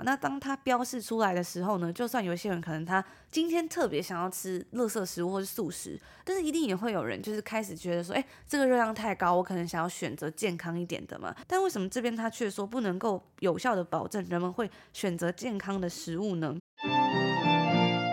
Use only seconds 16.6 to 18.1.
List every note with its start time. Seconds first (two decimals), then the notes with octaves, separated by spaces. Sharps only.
16.83 C3 G3 D4 A5
17.11 C3 E3 G3 A#5
17.40 E3 A#3 D4 A5
17.69 A#2 F3 A#3 D4 F5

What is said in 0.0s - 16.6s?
那当它标示出来的时候呢，就算有些人可能他今天特别想要吃垃圾食物或是素食，但是一定也会有人就是开始觉得说，哎，这个热量太高，我可能想要选择健康一点的嘛。但为什么这边他却说不能够有效的保证人们会选择健康的食物呢？